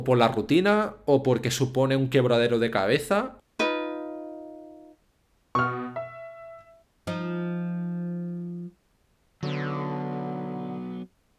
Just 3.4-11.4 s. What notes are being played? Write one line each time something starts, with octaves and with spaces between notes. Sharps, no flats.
D#4 F4 B4
B2 C#6 F6
E5
F3 D#4
D3 F#3 B3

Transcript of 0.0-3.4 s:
por la rutina o porque supone un quebradero de cabeza,